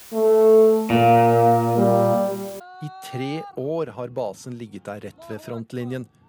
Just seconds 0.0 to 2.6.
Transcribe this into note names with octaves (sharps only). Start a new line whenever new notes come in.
A3
A#2 A#3
G3